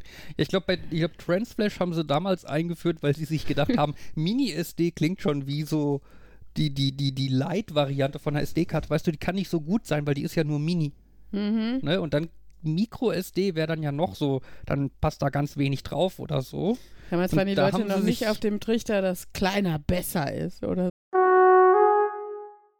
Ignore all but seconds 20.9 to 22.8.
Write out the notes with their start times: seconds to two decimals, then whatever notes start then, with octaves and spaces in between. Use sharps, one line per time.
21.14 F#4
21.74 G#4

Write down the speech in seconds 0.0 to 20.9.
Ja, ich glaube, glaub, Transflash haben sie damals eingeführt, weil sie sich gedacht haben, Mini-SD klingt schon wie so die, die, die, die Light-Variante von einer SD-Karte. Weißt du, die kann nicht so gut sein, weil die ist ja nur Mini. Mhm. Ne? Und dann Micro-SD wäre dann ja noch so, dann passt da ganz wenig drauf oder so. Damals waren die da Leute noch nicht auf dem Trichter, dass kleiner besser ist oder